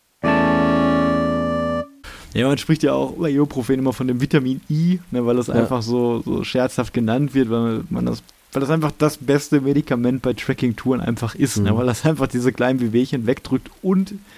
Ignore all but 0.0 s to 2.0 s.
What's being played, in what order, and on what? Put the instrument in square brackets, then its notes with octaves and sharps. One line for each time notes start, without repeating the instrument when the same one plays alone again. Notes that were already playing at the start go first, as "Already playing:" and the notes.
[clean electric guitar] E2 A3 A5 [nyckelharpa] C#4 [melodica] D5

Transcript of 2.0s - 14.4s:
Ja, man spricht ja auch bei Ibuprofen immer von dem Vitamin I, ne, weil das ja. einfach so, so scherzhaft genannt wird, weil man das weil das einfach das beste Medikament bei Tracking-Touren einfach ist, ne, mhm. ne? weil das einfach diese kleinen Wehwehchen wegdrückt und